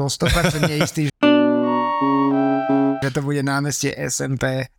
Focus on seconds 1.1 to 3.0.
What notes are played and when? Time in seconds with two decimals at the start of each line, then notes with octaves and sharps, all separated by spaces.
1.23 B2 D4
1.65 A#5 C#6
2.01 C#3
2.34 E5 G5
2.69 C#3